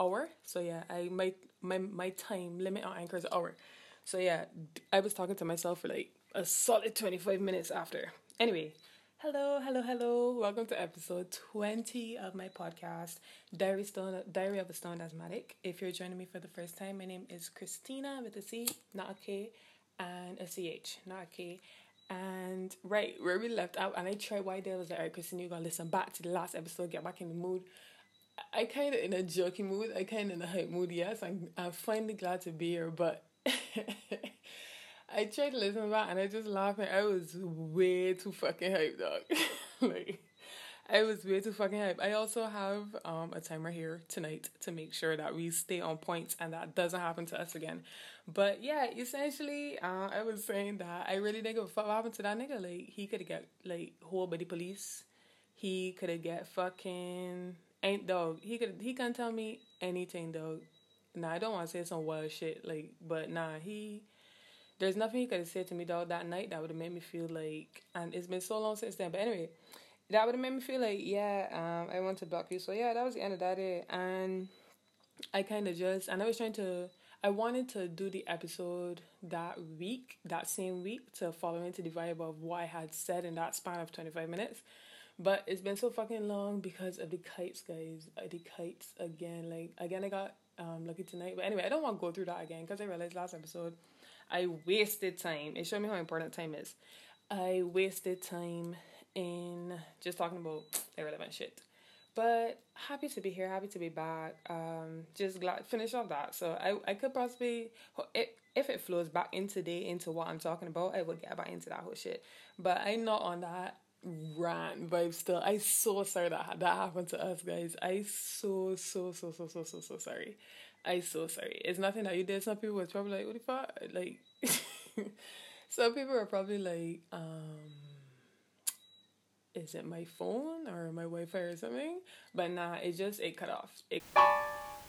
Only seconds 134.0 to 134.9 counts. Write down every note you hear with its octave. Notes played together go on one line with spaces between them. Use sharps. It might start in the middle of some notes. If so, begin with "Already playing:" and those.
D5 G#5 A5 B5 C#6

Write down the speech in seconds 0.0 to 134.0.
hour. So yeah, I my my my time limit on anchor is an hour. So yeah, I was talking to myself for like a solid 25 minutes after. Anyway, Hello, hello, hello. Welcome to episode 20 of my podcast, Diary Stone Diary of a Stone Asthmatic. If you're joining me for the first time, my name is Christina with a C, not a K, and a CH, not a K. And right, where we left out, and I tried why there was like, all right, Christina, you gotta listen back to the last episode, get back in the mood. I kind of in a joking mood, I kind of in a hype mood, yes. I'm, I'm finally glad to be here, but I tried to listen back and I just laughing. I was way too fucking hype, dog. like, I was way too fucking hype. I also have um a timer here tonight to make sure that we stay on point and that doesn't happen to us again. But yeah, essentially, uh, I was saying that I really didn't give a fuck what happened to that nigga. Like, he could have got like by the police. He could have get fucking ain't dog. He could he can tell me anything, dog. Nah, I don't want to say some wild shit, like, but nah, he there's nothing he could have said to me dog that night that would have made me feel like and it's been so long since then but anyway that would have made me feel like yeah um i want to block you so yeah that was the end of that day and i kind of just and i was trying to i wanted to do the episode that week that same week to follow into the vibe of what i had said in that span of 25 minutes but it's been so fucking long because of the kites guys uh, the kites again like again i got um lucky tonight but anyway i don't want to go through that again because i realized last episode I wasted time. It showed me how important time is. I wasted time in just talking about irrelevant shit. But happy to be here, happy to be back. Um, just glad finish off that. So I I could possibly if it flows back in today into what I'm talking about, I would get back into that whole shit. But I'm not on that rant vibe still. I so sorry that that happened to us guys. I so so so so so so so sorry. I so sorry. It's nothing that you did. Some people was probably like, what the fuck? Like, some people are probably like, um, is it my phone or my Wi-Fi or something? But nah, it just, it cut off. It